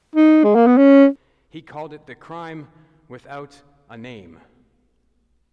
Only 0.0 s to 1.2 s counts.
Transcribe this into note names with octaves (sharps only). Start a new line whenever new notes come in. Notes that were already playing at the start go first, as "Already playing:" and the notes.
D#4
G#3
A#3
B3
C#4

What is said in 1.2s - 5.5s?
he called it the crime without a name